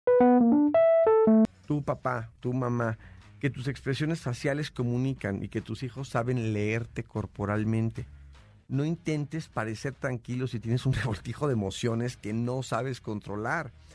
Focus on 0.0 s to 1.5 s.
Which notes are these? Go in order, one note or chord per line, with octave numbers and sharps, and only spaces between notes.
B4
B3
A#3
D4
E5
A4
A3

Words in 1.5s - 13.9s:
tu papá, tu mamá, que tus expresiones faciales comunican y que tus hijos saben leerte corporalmente. No intentes parecer tranquilo si tienes un revoltijo de emociones que no sabes controlar.